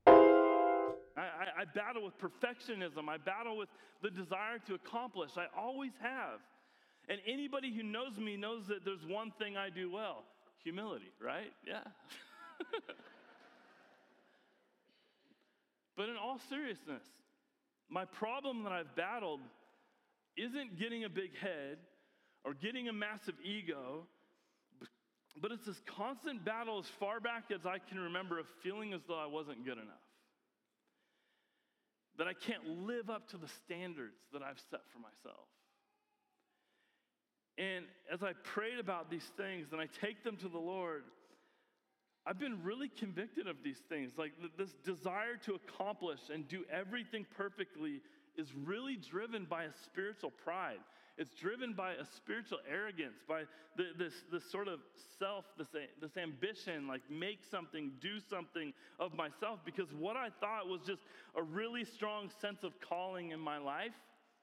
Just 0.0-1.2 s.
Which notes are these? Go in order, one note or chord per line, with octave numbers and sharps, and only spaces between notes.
E4 G4 G#4 B4 C5 F5